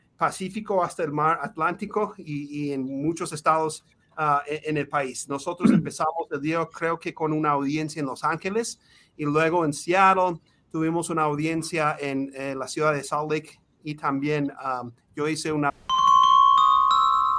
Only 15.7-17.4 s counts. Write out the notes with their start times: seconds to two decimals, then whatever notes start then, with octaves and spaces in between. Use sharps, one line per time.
15.90 C6
15.98 C#6
16.08 C6
16.23 C#6
16.58 D#6
16.91 E6